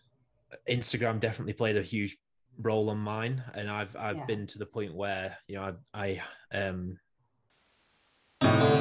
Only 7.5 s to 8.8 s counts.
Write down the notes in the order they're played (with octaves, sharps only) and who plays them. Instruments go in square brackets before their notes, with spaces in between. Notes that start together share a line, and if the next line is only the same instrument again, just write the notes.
[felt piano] A2 C3 [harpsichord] D#4
[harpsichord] D3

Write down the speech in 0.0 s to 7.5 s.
Instagram definitely played a huge role on mine, and I've I've yeah. been to the point where you know I, I um